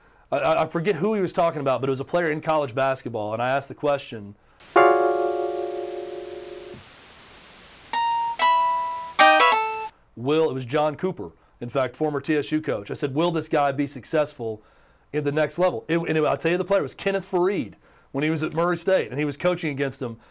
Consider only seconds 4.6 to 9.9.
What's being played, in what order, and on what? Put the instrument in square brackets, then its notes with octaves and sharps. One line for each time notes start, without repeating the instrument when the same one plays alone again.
[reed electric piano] F4 F#4 G#4 C#5 D5 F5
[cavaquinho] A#5
E5 B5
D#4 D#5 G5 D6
B4 C#5 E5 F5
A4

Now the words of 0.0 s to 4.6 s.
I, I forget who he was talking about, but it was a player in college basketball, and I asked the question,